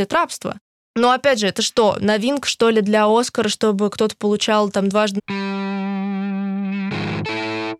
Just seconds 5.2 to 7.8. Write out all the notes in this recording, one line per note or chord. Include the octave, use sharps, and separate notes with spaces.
G3
G#2 D#3 F3 G#3
E4 A4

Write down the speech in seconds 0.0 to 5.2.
лет рабства. Но опять же, это что, новинка, что ли, для Оскара, чтобы кто-то получал там дважды